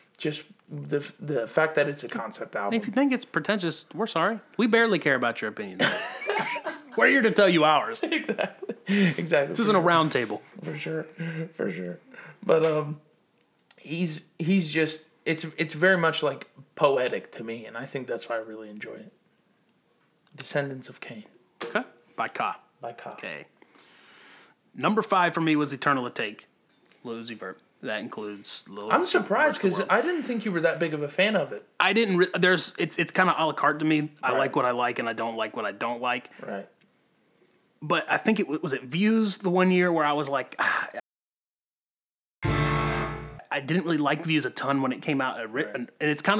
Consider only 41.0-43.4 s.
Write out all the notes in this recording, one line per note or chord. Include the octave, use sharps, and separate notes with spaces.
A#1 D3 D#3 F3 A3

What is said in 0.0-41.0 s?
Just the the fact that it's a concept album. If you think it's pretentious, we're sorry. We barely care about your opinion. we're here to tell you ours. This exactly, This isn't a round table. for sure, for sure. But um, he's he's just it's it's very much like poetic to me, and I think that's why I really enjoy it. Descendants of Cain Okay. By Ka. by Ka. Okay. Number five for me was Eternal Atake. Lil Uzi Vert. That includes Lil I'm surprised because I didn't think you were that big of a fan of it. I didn't. Re- there's. It's. It's kind of a la carte to me. I Right. like what I like, and I don't like what I don't like. Right. But I think it was it Views the one year where I was like, ah,